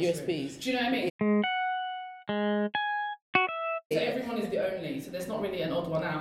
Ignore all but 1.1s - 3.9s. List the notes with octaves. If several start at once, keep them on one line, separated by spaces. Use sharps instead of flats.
G#3
F#5
G#3
G#5
F#4
E5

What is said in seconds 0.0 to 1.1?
USPs. Do you know what I mean?